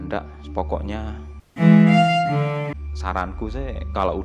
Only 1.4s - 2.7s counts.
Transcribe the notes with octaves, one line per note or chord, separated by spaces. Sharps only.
E3 G#3
F5
D3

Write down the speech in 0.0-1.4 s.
ndak pokoknya